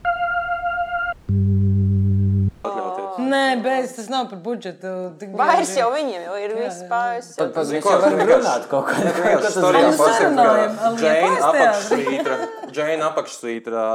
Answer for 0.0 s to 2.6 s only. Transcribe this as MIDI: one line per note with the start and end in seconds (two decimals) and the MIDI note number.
0.05 1.12 77
1.29 2.48 43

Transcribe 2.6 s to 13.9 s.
atļauties. Nē, bez tas nav par budžetu. tik Vairs jau viņiem jau ir viss pāris. Tad, mēs varam runāt kaut ko. Mēs ka Liepājas Džeina teātrī. Džeina apakšsvītra